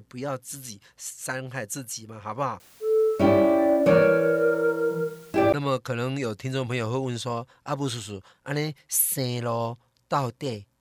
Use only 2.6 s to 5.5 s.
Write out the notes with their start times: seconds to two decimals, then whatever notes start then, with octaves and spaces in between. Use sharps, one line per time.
2.81 A4
3.19 C#4 E4 G4 D5
3.86 E3 A#4 C#5 D5
5.34 E4 G4 D5